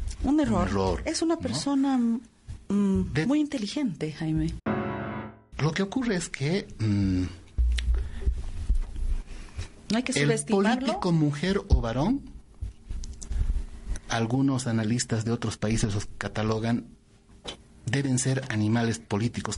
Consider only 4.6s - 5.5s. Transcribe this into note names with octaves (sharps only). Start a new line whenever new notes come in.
F1 C#2 A2 F#4 C#5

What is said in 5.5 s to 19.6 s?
Lo que ocurre es que mm, no hay que el político mujer o varón, algunos analistas de otros países los catalogan deben ser animales políticos.